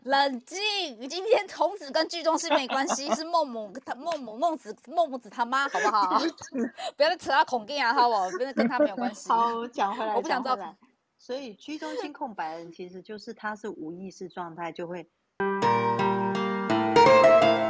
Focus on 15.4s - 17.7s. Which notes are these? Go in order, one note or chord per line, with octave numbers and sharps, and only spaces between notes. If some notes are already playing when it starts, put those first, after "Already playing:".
Already playing: G3 G4
A#2 A#4
G3
A#3
A2
A#4
A#3 C5
E5
A2 F5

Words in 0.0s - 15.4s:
冷静，今天孔子跟居中是没关系，是孟母他孟母孟子孟母子他妈，好不好？不要再扯到孔经啊，好不好？跟跟他没有关系。好，讲回来，我不想知道。所以居中心空白人其实就是他是无意识状态，就会